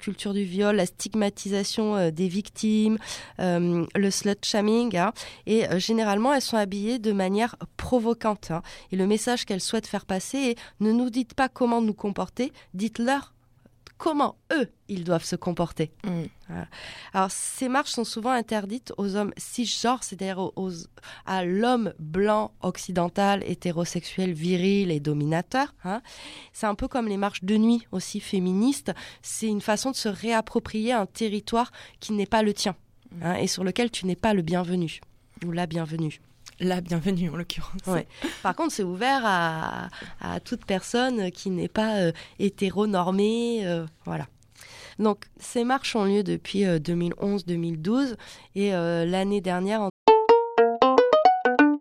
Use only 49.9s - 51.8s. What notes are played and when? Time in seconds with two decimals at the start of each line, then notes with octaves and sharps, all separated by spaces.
50.08 A4
50.29 A#4
50.58 A#3
50.82 C4
50.98 B4
51.13 D#5
51.25 F#5
51.45 B3
51.59 D4